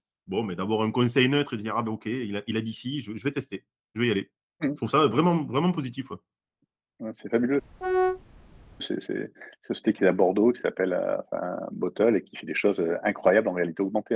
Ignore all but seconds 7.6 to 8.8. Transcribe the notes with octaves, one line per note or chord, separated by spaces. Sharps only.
F#4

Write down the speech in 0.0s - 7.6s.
Bon, mais d'avoir un conseil neutre et de dire, ah ben ok, il a, il a dit si, je, vais tester, je vais y aller. Mmh. Je trouve ça vraiment, vraiment positif. C'est fabuleux.